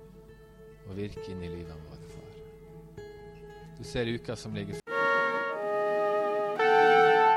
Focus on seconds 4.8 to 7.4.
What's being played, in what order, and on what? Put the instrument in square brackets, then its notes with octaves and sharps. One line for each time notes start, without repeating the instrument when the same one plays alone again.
[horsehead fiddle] A#4 C#5
G#4 D#5
[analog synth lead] A4 [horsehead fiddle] F#5 G5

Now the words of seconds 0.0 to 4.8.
og virke inn i livene våre, far. Du ser uka som ligger